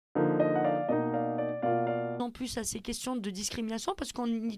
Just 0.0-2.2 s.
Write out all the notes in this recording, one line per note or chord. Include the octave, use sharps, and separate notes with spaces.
D3 F3 A#3 D#4
D#5
F#5
D5 F5
B2 A#3 D#4 D#5
D5 F5
D5
B2 A#3 F4 D5 F5
D5 F5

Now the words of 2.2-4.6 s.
en plus à ces questions de discrimination, parce qu'on y